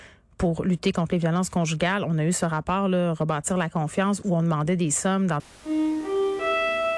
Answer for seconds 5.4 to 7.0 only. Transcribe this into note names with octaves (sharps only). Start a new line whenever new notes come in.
D#4
G4
E5